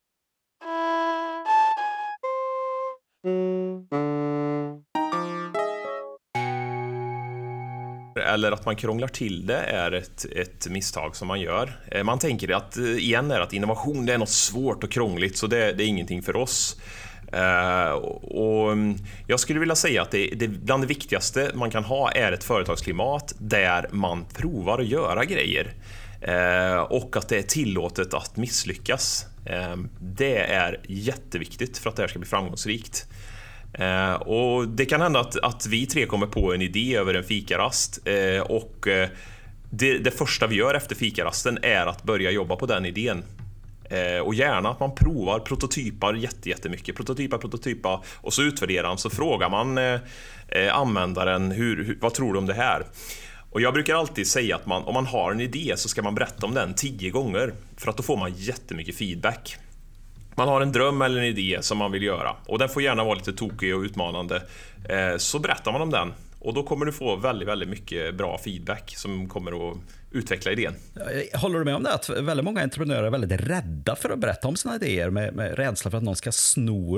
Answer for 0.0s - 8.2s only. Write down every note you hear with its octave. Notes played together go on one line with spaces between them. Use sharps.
E4
A5
G#5
C5
F#3
D3
D#4 G5 A#5
F3 D6
G#4 D#5 E5
C#5
B2 F#4 G5 G#5 C#7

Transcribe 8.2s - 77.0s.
eller att man krånglar till det är ett, ett misstag som man gör. Eh, man tänker att, eh, igen, är att innovation det är något svårt och krångligt, så det, det är ingenting för oss. Uh, och mm, jag skulle vilja säga att det, det, bland det viktigaste man kan ha är ett företagsklimat där man provar att göra grejer. Uh, och att det är tillåtet att misslyckas. Uh, det är jätteviktigt för att det här ska bli framgångsrikt. Och det kan hända att, att vi tre kommer på en idé över en fikarast och det, det, första vi gör efter fikarasten är att börja jobba på den idén. Eh, och gärna att man provar, prototypar jättemycket. Prototypa, prototypa och så utvärderar man, så frågar man eh, eh, användaren hur, vad tror du om det här? Och jag brukar alltid säga att man, om man har en idé så ska man berätta om den tio gånger för att då får man jättemycket feedback. Man har en dröm eller en idé som man vill göra och den får gärna vara lite tokig och utmanande. Så berättar man om den och då kommer du få väldigt, väldigt mycket bra feedback som kommer att utveckla idén. Håller du med om det? Att väldigt många entreprenörer är väldigt rädda för att berätta om sina idéer med, med rädsla för att någon ska sno